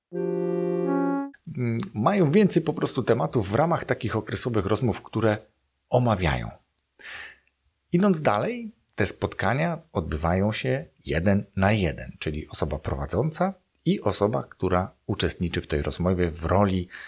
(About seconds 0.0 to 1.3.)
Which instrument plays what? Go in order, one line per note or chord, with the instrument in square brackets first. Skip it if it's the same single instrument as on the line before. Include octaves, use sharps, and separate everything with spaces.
[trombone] F3 [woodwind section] D4 F#4 G4
[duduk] C#4